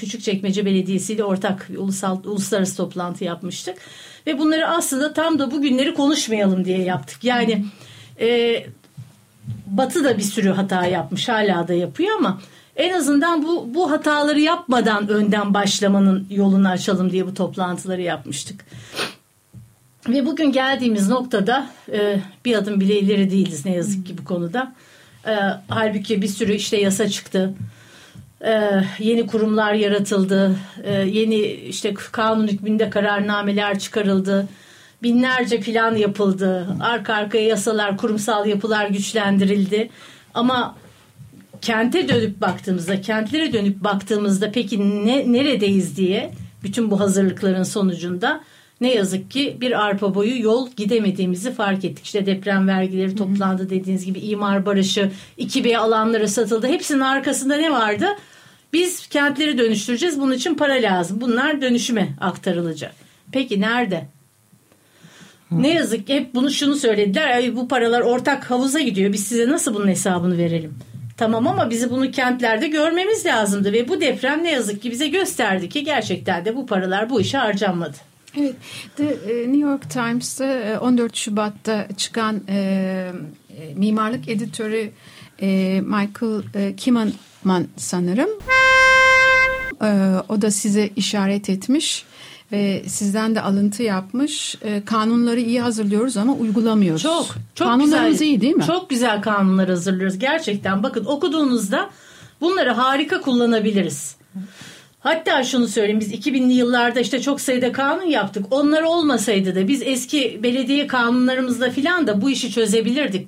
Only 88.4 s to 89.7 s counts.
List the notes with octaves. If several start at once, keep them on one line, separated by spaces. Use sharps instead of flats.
C5